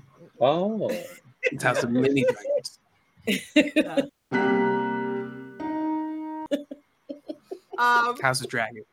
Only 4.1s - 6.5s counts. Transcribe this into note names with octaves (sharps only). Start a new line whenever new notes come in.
C3 G3 A#3 F#6 B6
D#4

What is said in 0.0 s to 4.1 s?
Oh, It's house of many dragons.